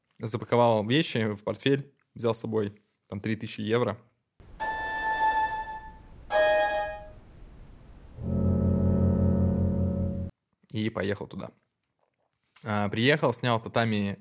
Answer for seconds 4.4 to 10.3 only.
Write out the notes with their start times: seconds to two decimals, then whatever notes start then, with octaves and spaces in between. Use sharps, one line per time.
4.60 A5
6.31 D#5 G#5
8.19 F1 F#2